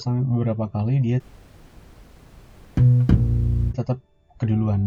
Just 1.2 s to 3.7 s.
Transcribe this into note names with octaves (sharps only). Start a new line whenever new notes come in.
B2
A#1 F2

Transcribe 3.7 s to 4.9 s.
tetap keduluan.